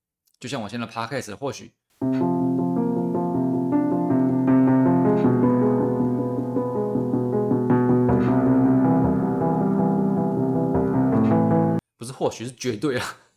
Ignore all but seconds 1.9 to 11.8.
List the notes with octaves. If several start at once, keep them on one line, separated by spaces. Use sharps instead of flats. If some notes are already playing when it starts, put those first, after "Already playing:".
C3
F3
C3
F3
A#3
F3
F3
C3
F3
D4
F3
C3
C3
C3
C3
F3
G#3
B2
B3
G#3
B2
B2
B3
B3
B3
G#3
B2
B2
G#3
B2
B2
B2
C2
C3
C3
C3
E3
C2
G3
E3
G3
E3
G3
E3
C3
E3
C2
C3
A2
E3
E3